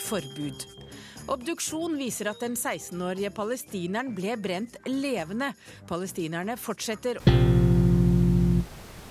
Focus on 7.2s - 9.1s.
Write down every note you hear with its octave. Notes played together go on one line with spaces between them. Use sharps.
A#1 C3 F3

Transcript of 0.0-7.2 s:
forbud. Obduksjon viser at den 16-årige palestineren ble brent levende. Palestinerne fortsetter